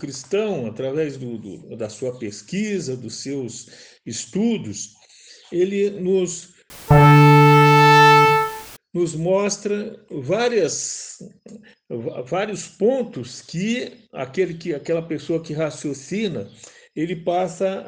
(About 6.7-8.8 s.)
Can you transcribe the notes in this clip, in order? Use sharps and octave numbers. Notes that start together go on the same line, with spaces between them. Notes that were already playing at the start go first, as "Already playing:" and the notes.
D3 A4